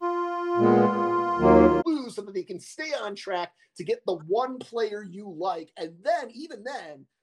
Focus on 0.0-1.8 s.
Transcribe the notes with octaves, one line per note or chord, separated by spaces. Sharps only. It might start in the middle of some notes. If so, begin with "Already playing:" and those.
Already playing: F4
A#2 G#3 B3
D#2 D#3 F#3 A#3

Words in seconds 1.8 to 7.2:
lose so that they can stay on track to get the one player you like. And then, even then,